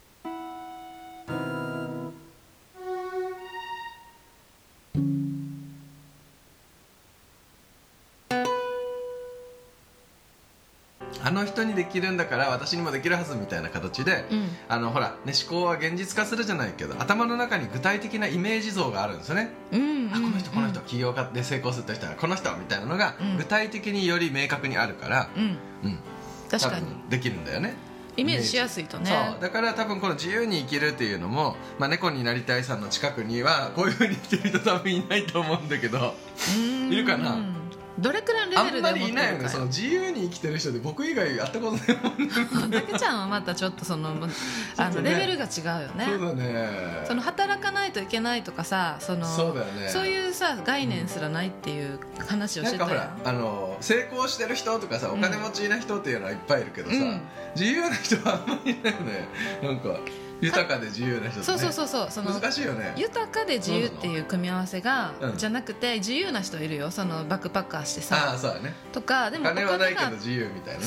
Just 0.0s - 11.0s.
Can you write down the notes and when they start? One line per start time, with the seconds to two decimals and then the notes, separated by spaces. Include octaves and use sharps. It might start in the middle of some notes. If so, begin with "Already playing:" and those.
0.25 E4 F#5
1.28 B2 D#3 C4 D#4 E4 F6
2.73 F#4
3.36 A#5
4.95 D3 F3 C4 C#4
8.31 B3
8.45 B4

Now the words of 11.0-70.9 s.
あの人にできるんだから私にもできるはずみたいな形で、うん。あのほら、ね、思考は現実化するじゃないけど頭の中に具体的なイメージ像があるんですよね。うんあこの人この人起業家で成功する人はこの人みたいなのがうん。具体的により明確にあるから、うん。うん、確かに。できるんだよねイメージしやすいとね。そう。だから多分この自由に生きるっていうのも、まあ、猫になりたいさんの近くにはこういうふうに生きてる人多分いないと思うんだけど。うん。いるかな？どれくらいのあんまレベルで思ってりいないよ。ねその自由に生きてる人で僕以外やったことないもんねちゃんはまたちょっとそのあのレベルが違うよね。そうだね。その働かないといけないとかさそのそうだよね。そういうさ概念すらないっていう話をなんかほしてたやん。らあの成功してる人とかさお金持ちな人っていうのはいっぱいいるけどさ、うん。自由な人はあんまりいないよね。なんか豊かで自由な人ね、そうそうそうそうその難しいよね。豊かで自由っていう組み合わせが、うん。じゃなくて自由な人いるよ。そのバックパッカーしてあさ。あそうだね。とかでもお金はないけがど自由みたいなね。